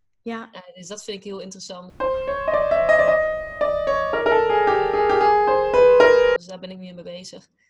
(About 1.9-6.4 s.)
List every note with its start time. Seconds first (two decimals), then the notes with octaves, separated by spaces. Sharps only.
2.00 C5
2.28 C#5
2.48 D#5
2.54 D5
2.71 E5
2.89 D#5
2.99 D5
3.08 D#5
3.61 D5
3.87 C#5
4.13 A#4
4.26 A#4
4.32 A4
4.50 G#4
4.67 G4
4.94 G#4
5.09 G4
5.21 G#4
5.47 C5
5.74 B4
6.00 A#4